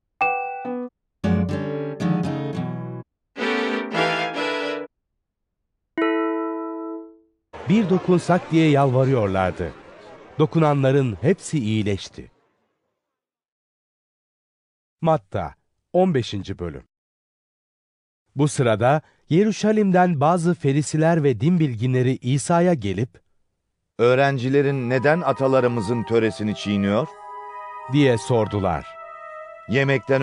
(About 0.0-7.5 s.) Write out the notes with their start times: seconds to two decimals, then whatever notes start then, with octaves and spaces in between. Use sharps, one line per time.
0.21 B4 F#5 G5 D6 E7
0.65 B3
1.24 F#2 F3 G#3 A#3 F#4 D5
1.49 D3 G3 C#4
2.00 D3 D#3 F3 G#3
2.23 C#3 A3 D#4
2.53 B2 E3 F#3
3.37 A3 B3 C#4 G4 A4 A#4
3.93 D#3 E3 G4 A4 F5 G#5
4.34 D3 D4 A#4 B4 E5 G#5
5.98 E4 A4